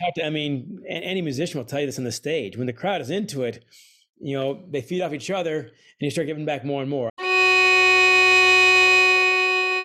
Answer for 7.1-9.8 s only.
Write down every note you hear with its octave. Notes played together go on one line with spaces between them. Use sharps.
F#4 D#7